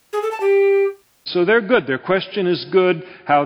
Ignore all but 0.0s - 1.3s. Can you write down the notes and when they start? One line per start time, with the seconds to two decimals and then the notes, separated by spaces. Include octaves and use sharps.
0.13 G#4
0.22 A4
0.31 A5
0.40 G4